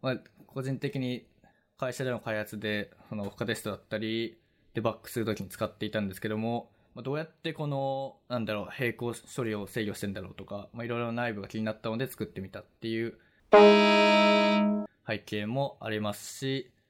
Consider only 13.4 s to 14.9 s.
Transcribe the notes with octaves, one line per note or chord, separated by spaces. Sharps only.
G#3 D#4 E4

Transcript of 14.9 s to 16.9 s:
背景もありますし、